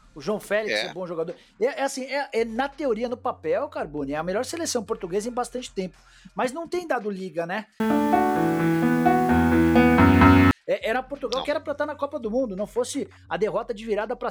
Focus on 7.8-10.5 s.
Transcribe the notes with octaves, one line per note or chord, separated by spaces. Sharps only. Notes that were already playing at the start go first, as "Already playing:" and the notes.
Already playing: A3
D4
F#4
E3
E3
B3
F#4
E2
E3
B3
F#2
F#2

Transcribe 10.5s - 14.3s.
É, era Portugal Não. que era pra estar na Copa do Mundo, não fosse a derrota de virada pra